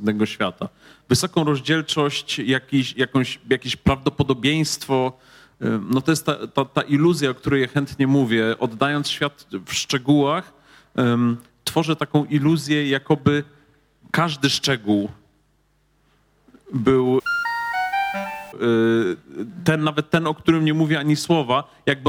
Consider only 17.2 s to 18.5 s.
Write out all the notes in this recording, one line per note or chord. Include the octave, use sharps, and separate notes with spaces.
F6
A#5
F#5
G5
G3
A5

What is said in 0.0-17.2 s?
innego świata. Wysoką rozdzielczość, jakiś, jakąś, jakieś prawdopodobieństwo, no to jest ta, ta, ta iluzja, o której ja chętnie mówię, oddając świat w szczegółach, em, tworzę taką iluzję, jakoby każdy szczegół był